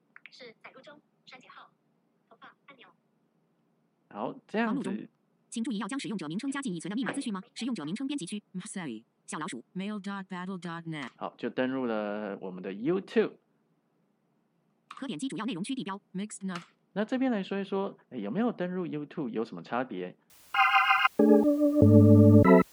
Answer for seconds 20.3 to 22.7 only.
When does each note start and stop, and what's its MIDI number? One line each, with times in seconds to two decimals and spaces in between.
20.54 21.07 79
20.54 21.07 84
20.54 21.07 87
20.54 21.07 89
21.19 21.43 57
21.19 21.43 62
21.19 21.43 68
21.44 21.81 62
21.82 22.42 44
21.82 22.42 57
21.82 22.42 62
22.44 22.61 54
22.44 22.61 60
22.44 22.61 69
22.44 22.61 76
22.44 22.61 83